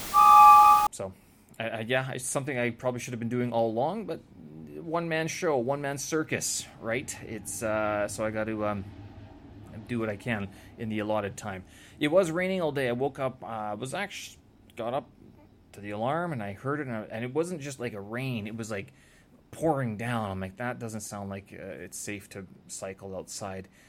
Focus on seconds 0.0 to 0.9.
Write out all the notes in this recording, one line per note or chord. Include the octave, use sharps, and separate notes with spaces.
G#5 D6 D#6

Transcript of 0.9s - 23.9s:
So yeah, it's something I probably should have been doing all along, but one man show, one man circus, right? It's so I got to. Um, do what I can in the allotted time. It was raining all day. I woke up, uh, was actually got up to the alarm and I heard it, and, I, and, it wasn't just like a rain. It was like pouring down. I'm like, that doesn't sound like uh, it's safe to cycle outside.